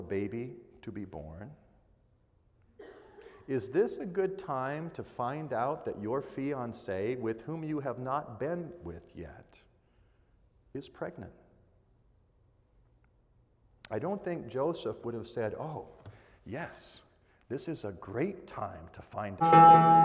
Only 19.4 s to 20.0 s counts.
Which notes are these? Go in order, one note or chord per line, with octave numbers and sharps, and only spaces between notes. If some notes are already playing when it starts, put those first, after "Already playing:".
Already playing: E3
E3
E3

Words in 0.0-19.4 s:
baby to be born? Is this a good time to find out that your fiance, with whom you have not been with yet, is pregnant? I don't think Joseph would have said, Oh, yes, this is a great time to find